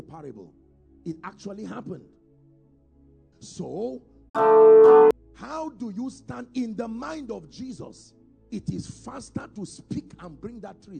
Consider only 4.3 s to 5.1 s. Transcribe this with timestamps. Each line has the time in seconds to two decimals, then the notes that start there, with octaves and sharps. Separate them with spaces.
4.35 D3 F3 A3 D4
4.84 F#3 B3 D4